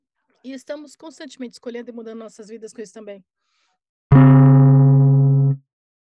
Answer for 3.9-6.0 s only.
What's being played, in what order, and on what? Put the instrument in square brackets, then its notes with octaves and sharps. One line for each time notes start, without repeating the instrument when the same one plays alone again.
[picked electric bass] C#3 C4